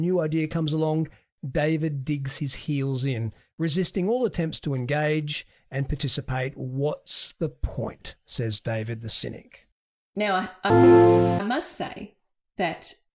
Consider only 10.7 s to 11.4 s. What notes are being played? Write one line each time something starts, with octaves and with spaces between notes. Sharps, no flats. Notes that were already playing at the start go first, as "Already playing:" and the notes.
Already playing: A2 C4 F4 A4
F3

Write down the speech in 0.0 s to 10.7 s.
new idea comes along, David digs his heels in, resisting all attempts to engage and participate. What's the point? says David the cynic. Now, I,